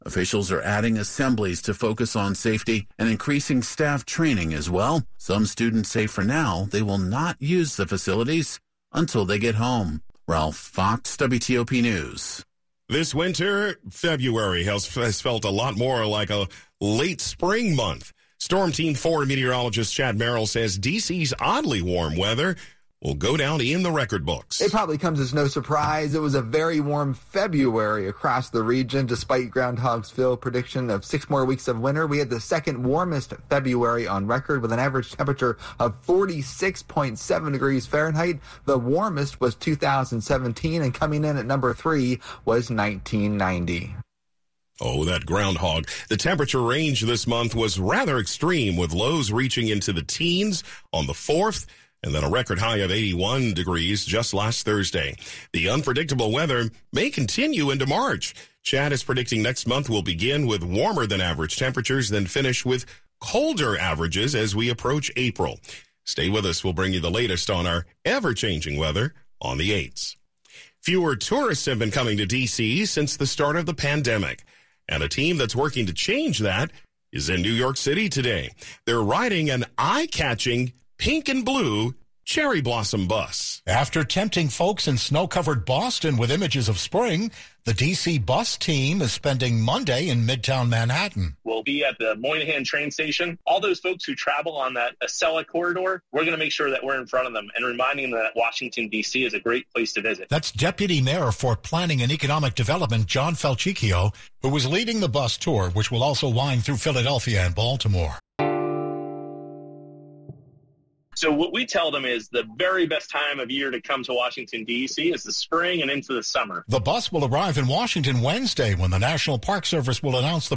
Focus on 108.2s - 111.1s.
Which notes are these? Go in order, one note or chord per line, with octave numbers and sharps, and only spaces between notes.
D3 F4 G4 A4